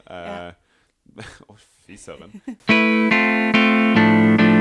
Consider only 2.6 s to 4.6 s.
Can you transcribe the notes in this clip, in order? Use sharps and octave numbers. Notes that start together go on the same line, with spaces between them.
A3 E4 B4
A3 C4 F4
A3 C4 F4
A2 F3 A3 D4
A2 F3 A3 D4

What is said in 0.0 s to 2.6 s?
Eh, Å, fy søren.